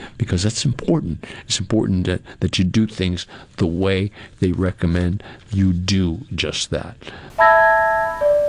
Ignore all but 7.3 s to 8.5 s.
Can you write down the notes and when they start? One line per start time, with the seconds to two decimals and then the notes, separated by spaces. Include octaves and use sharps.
7.38 E5 A5 B5 E6 G#6 A#6
8.21 D5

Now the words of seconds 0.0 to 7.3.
because that's important. It's important that, that you do things the way they recommend you do just that.